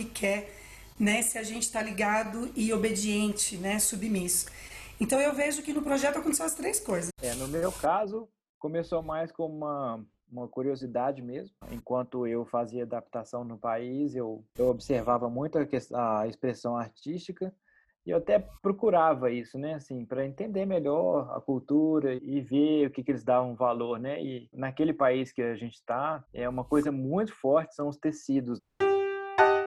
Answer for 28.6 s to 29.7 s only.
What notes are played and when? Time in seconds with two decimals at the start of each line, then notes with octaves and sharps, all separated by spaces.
28.80 G4
29.38 G4 D#5 F#5 A5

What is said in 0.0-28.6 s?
quer, né? Se a gente está ligado e obediente, né? Submisso. Então eu vejo que no projeto aconteceu as três coisas. É, no meu caso, começou mais com uma, uma curiosidade mesmo. Enquanto eu fazia adaptação no país, eu, eu observava muito a, a expressão artística e eu até procurava isso, né, assim, para entender melhor a cultura e ver o que, que eles davam valor, né? E naquele país que a gente está, é uma coisa muito forte são os tecidos,